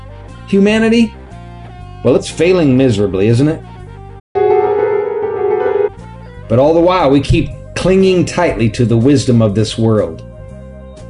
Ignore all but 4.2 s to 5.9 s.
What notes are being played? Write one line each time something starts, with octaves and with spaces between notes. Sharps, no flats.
F#4 G#4
G4 A4
G#4 A#4
A4 B4
G#4 A#4
G4 A4
F#4 G#4
G4 A4
B4
G#4 A#4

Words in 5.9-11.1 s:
But all the while, we keep clinging tightly to the wisdom of this world.